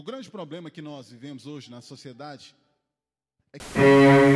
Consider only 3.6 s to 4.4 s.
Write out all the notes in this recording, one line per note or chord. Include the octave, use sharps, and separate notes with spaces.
C#3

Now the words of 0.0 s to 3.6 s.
o grande problema que nós vivemos hoje na sociedade é